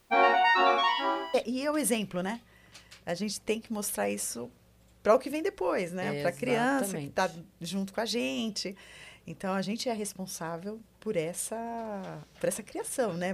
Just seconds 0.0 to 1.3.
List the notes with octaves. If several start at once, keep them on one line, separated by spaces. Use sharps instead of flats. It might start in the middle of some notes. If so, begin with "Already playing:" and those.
A#3 C#4 F#4 G5
A#5
F#5
A#5
A#3 C#4 F#4 E6
D6
C#6
A#5
B5
C#4 E4 G4